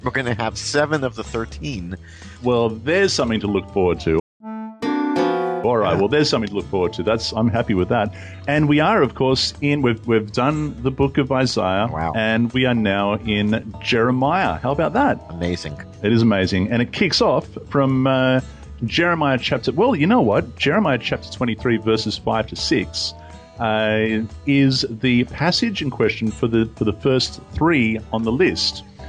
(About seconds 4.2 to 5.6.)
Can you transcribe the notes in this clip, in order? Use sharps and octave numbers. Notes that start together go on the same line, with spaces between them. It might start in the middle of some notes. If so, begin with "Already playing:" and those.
A3
A#3 C4 D4 F#4
F3 B3 F#4 F5 G#5 A6